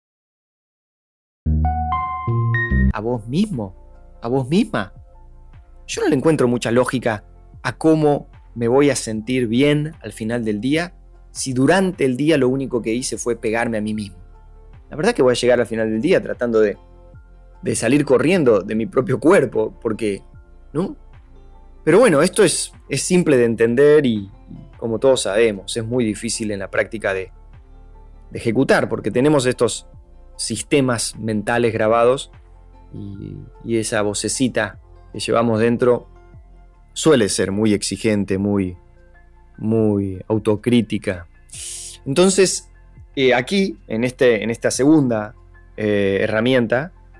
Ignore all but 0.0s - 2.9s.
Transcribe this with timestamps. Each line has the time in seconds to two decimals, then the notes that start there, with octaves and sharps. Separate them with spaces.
1.46 D#2
1.65 F#5
1.92 C6
2.28 A#2
2.54 A#6
2.71 C2